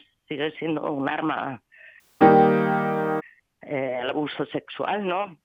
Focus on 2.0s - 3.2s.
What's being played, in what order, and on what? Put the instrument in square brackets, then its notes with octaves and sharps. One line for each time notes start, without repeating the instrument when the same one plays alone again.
[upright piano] D#3 G3 A#3 D#4 G4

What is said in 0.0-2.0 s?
Sigue siendo un arma